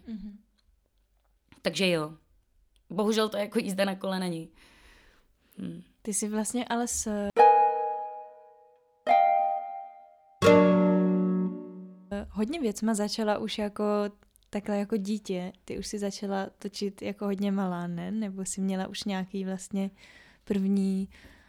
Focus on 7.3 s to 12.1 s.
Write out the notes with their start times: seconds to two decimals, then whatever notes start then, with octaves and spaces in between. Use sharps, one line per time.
7.36 A#4 B4 D#5 G#5
9.07 D#5 F5 G5
10.42 F#3 A#3 D4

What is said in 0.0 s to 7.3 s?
Mm-hmm. Takže jo. Bohužel to jako jízda na kole není. Hm. Ty jsi vlastně ale s